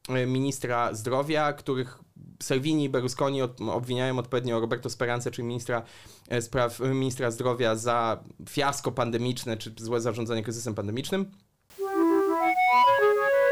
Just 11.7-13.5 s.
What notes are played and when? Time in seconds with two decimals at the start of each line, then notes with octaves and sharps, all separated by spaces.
11.79 G4
11.94 E4
12.09 G4
12.25 E4
12.40 F#5
12.55 F#5
12.69 B5
12.85 C#5
13.00 G#4
13.16 C#5
13.30 B4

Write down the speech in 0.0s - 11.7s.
ministra zdrowia, których Salvini i Berlusconi obwiniają odpowiednio Roberto Speranza, czyli ministra e, spraw, ministra zdrowia za fiasko pandemiczne, czy złe zarządzanie kryzysem pandemicznym.